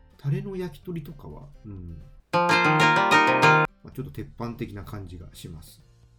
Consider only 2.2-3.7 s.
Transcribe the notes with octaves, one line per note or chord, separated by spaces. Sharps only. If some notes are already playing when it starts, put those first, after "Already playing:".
F3
A#3 F4 C5
D#3
A#3 F4 A#4
G3
D#4 A#4 D#5
C3
D#3 A#3 F4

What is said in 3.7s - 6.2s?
まあ、ちょっと鉄板的な感じがします。